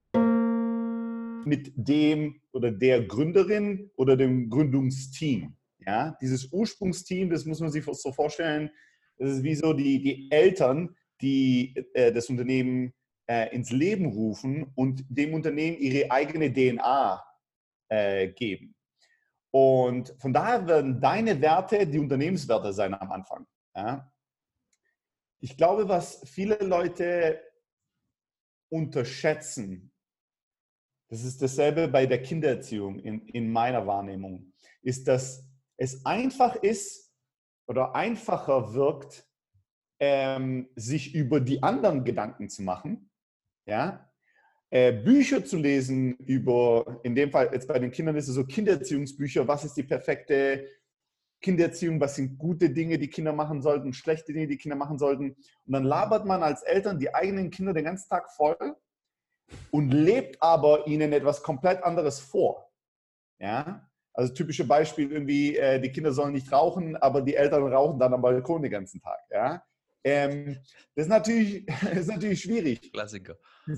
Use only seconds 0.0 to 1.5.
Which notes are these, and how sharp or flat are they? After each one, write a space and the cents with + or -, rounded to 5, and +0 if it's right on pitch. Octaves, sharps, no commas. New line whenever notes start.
A#3 -25 C5 +0